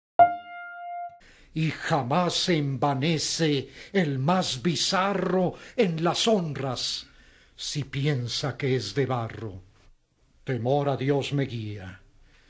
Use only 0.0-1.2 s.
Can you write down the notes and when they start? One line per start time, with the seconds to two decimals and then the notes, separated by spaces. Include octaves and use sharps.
0.19 F5